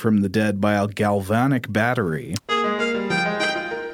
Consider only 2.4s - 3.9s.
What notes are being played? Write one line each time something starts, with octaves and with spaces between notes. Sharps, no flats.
A#3 G#4
G#3
A#3 F5
G3
F3 G5
G#3
D#4 G5
F4
A#4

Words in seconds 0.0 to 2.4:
from the dead by a galvanic battery.